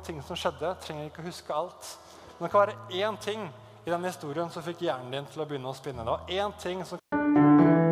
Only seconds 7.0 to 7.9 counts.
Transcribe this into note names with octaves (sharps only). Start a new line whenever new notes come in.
D4
D3
E3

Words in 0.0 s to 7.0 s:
ting som skjedde. Trenger ikke å huske alt. Men det kan være én ting i denne historien så fikk hjernen din til å begynne å spinne. Det var én ting som